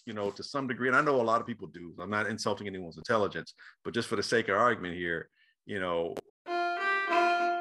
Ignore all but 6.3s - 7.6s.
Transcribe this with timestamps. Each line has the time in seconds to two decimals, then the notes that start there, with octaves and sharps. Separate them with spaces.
6.47 F4
6.79 G4
7.09 F4